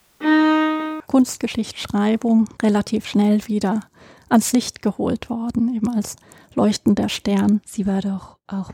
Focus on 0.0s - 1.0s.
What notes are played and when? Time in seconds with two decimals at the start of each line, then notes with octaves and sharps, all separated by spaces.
0.22 D#4